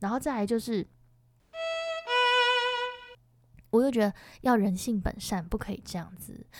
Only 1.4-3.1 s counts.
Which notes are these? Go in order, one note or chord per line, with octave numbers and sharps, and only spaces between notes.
E5
B4